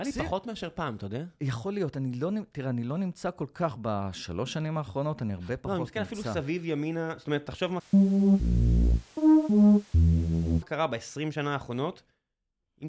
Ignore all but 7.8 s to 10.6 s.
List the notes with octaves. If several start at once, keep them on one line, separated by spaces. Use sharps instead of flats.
G3
A#1
D#4
G#3
E2